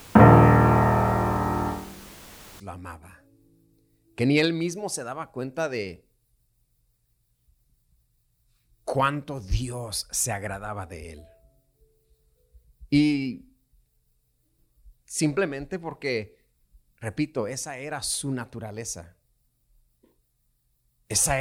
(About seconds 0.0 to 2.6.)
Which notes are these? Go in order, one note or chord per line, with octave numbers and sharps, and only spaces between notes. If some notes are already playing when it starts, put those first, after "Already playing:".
D#1 A#1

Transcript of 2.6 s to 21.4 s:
lo amaba que ni él mismo se daba cuenta de cuánto Dios se agradaba de él. Y simplemente porque, repito, esa era su naturaleza. Esa